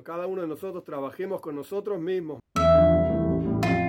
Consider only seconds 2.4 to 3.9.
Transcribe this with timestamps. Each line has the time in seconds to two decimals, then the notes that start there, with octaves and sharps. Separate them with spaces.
2.55 E2 E5
2.74 D3 F3
2.92 C2
3.10 C3 E3 A3
3.27 A1
3.45 A2 G3
3.63 F2 F4